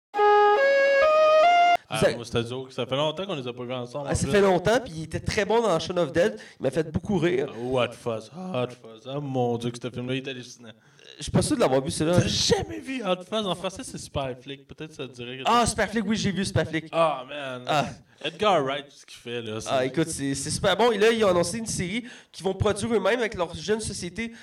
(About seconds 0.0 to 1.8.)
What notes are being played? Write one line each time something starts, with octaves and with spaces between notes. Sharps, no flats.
G#4
C#5
D#5
F5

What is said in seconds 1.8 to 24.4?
Ah, dur. Ça fait longtemps qu'on les a pas vus ensemble. Ah, en ça fait longtemps, puis il était très bon dans Shaun of Dead. Il m'a fait beaucoup rire. Ah, Hot Fuzz, Hot Fuzz. Ah mon dieu, que ce film-là il est hallucinant. Je suis pas sûr de l'avoir vu, celui-là. T'as jamais vu Hot Fuzz en français, c'est Super Flick. Peut-être ça te dirait. Ah, Superflick, oui, j'ai vu Superflick. Ah, man. Ah. Edgar Wright, ce qu'il fait là? Ah, écoute, c'est super bon. Et là, ils ont annoncé une série qu'ils vont produire eux-mêmes avec leur jeune société